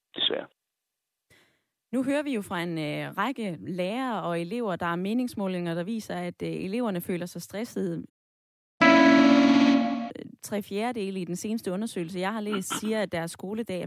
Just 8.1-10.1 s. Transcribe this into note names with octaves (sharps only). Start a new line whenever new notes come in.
A#3 C#4 D4 E4